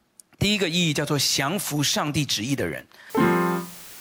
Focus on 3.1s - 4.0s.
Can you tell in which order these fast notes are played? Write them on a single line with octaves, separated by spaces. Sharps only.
A4 C4 F3 G3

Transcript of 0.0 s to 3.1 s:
第一个意义叫做降服上帝旨意的人，